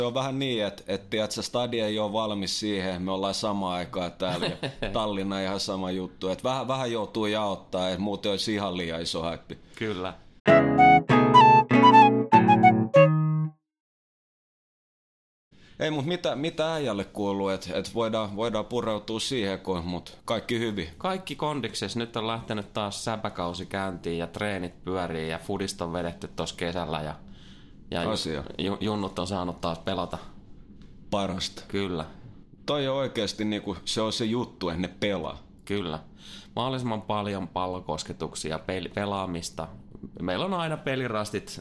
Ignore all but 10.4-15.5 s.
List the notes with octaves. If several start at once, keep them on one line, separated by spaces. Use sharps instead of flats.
E2 C#3 E3 G#3 E5
F#5
C#2 B2 A3 D#4 G#4
B5
A5
B2 A3 C#4
B5
A5
G#5
B1 A2 F#3 A5
G#5
F#5
D#3 C#5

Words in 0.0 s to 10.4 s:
on vähän niin, että, että tiedät sä, stadi ei ole valmis siihen, me ollaan samaan aikaan täällä ja Tallinna ihan sama juttu. Että vähän, vähän joutuu jaottaa, että muuten olisi ihan liian iso haippi. Kyllä.